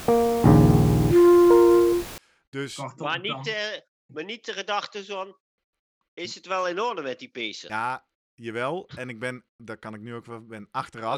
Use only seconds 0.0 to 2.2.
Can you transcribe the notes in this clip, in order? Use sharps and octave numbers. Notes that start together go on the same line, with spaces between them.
A#3
A#1 D#2 C#3
F4
A#4